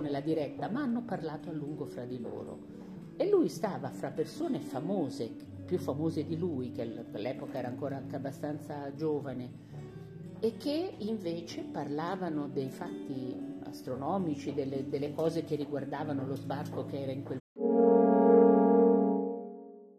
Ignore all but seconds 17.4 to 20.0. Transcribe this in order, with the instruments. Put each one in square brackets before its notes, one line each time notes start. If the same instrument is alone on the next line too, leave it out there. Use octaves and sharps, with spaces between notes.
[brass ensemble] G3 A3 A#3 C#4 G#4 A#4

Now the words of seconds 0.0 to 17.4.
nella diretta, ma hanno parlato a lungo fra di loro. E lui stava fra persone famose più famose di lui, che all'epoca era ancora anche abbastanza giovane, e che invece parlavano dei fatti astronomici, delle, delle cose che riguardavano lo sbarco che era in quel